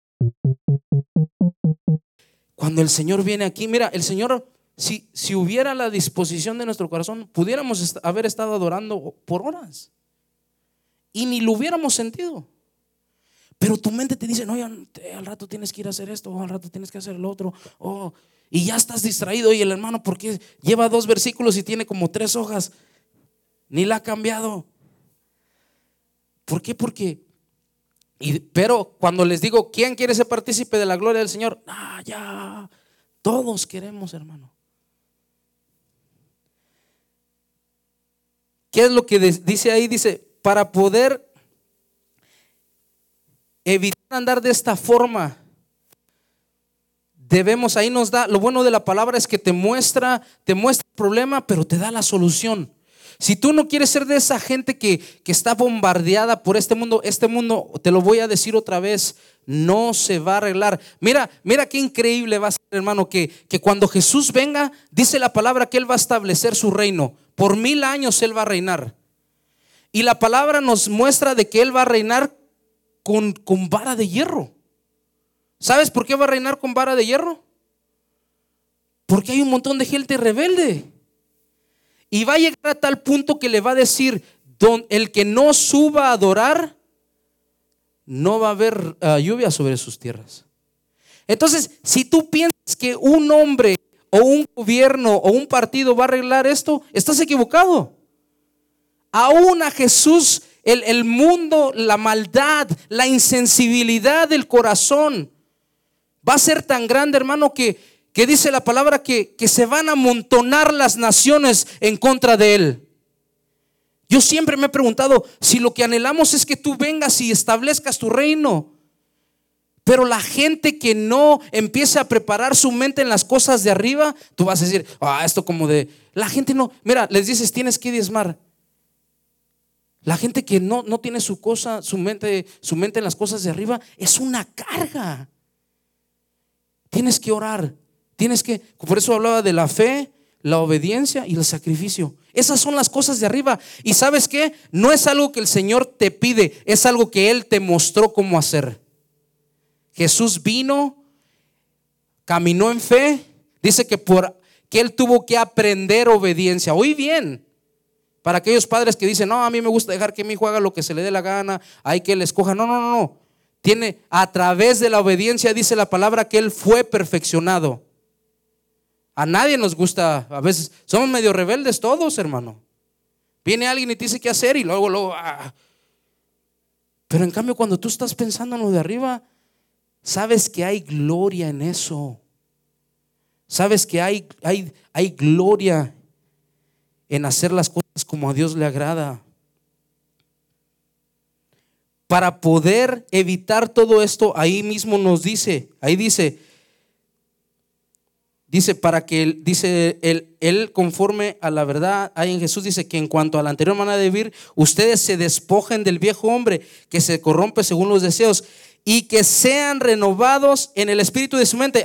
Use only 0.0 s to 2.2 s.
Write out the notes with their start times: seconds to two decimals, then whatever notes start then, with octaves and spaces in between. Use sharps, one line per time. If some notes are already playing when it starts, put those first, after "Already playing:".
0.21 A#2
0.45 C3
0.68 C#3
0.92 C#3
1.16 D#3
1.41 F3
1.64 D#3
1.88 D#3